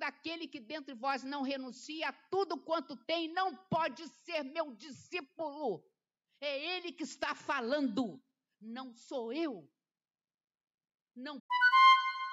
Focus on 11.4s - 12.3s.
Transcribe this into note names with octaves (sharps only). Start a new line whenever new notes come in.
B5
F#6
C6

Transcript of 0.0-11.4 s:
aquele que dentre vós não renuncia a tudo quanto tem, não pode ser meu discípulo. É ele que está falando, não sou eu. Não